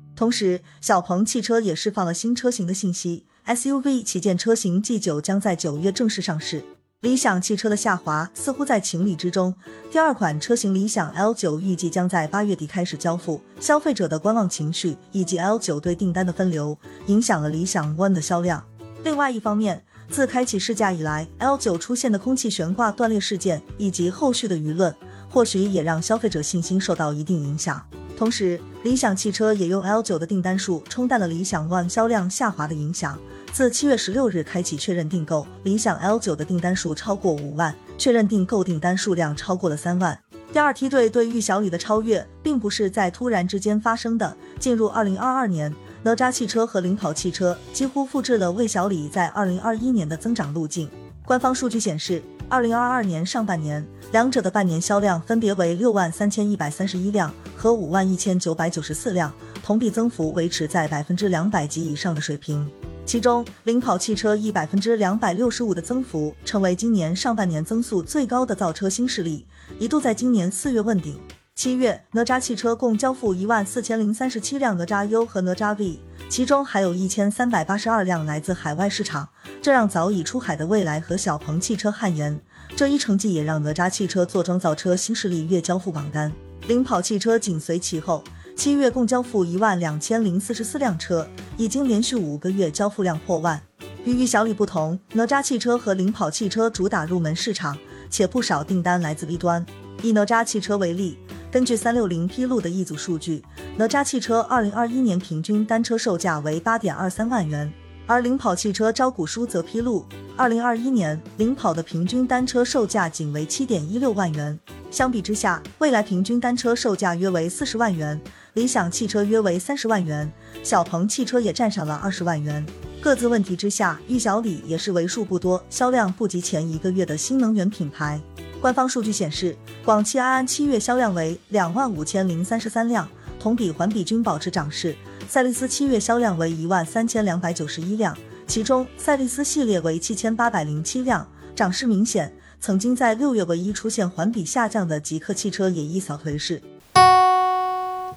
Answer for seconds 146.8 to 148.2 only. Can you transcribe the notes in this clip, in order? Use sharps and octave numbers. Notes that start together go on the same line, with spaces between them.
F#4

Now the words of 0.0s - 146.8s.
同时，小鹏汽车也释放了新车型的信息，SUV 旗舰车型 G 九将在九月正式上市。理想汽车的下滑似乎在情理之中，第二款车型理想 L 九预计将在八月底开始交付。消费者的观望情绪以及 L 九对订单的分流，影响了理想 ONE 的销量。另外一方面，自开启试驾以来，L9 出现的空气悬挂断裂事件以及后续的舆论，或许也让消费者信心受到一定影响。同时，理想汽车也用 L9 的订单数冲淡了理想 ONE 销量下滑的影响。自七月十六日开启确认订购，理想 L9 的订单数超过五万，确认订购订单数量超过了三万。第二梯队对玉小李的超越，并不是在突然之间发生的。进入二零二二年。哪吒汽车和领跑汽车几乎复制了魏小李在二零二一年的增长路径。官方数据显示，二零二二年上半年，两者的半年销量分别为六万三千一百三十一辆和五万一千九百九十四辆，同比增幅维持在百分之两百及以上的水平。其中，领跑汽车以百分之两百六十五的增幅，成为今年上半年增速最高的造车新势力，一度在今年四月问鼎。七月，哪吒汽车共交付一万四千零三十七辆哪吒 U 和哪吒 V，其中还有一千三百八十二辆来自海外市场，这让早已出海的蔚来和小鹏汽车汗颜。这一成绩也让哪吒汽车坐庄造车新势力月交付榜单，领跑汽车紧随其后，七月共交付一万两千零四十四辆车，已经连续五个月交付量破万。与与小李不同，哪吒汽车和领跑汽车主打入门市场，且不少订单来自 B 端。以哪吒汽车为例。根据三六零披露的一组数据，哪吒汽车二零二一年平均单车售价为八点二三万元，而领跑汽车招股书则披露，二零二一年领跑的平均单车售价仅为七点一六万元。相比之下，蔚来平均单车售价约为四十万元，理想汽车约为三十万元，小鹏汽车也占上了二十万元。各自问题之下，玉小李也是为数不多销量不及前一个月的新能源品牌。官方数据显示，广汽埃安七月销量为两万五千零三十三辆，同比环比均保持涨势。赛力斯七月销量为一万三千两百九十一辆，其中赛力斯系列为七千八百零七辆，涨势明显。曾经在六月唯一出现环比下降的极客汽车也一扫颓势，